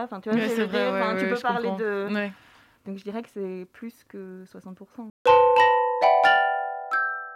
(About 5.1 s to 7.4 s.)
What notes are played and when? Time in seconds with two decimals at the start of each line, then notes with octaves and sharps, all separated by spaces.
5.26 B4 C5 A5 C6
5.56 A5 B5 A#6
6.01 D5 E5 F#5 G5 B5
6.24 G5 F6 A6 F7 F#7
6.91 E6 G6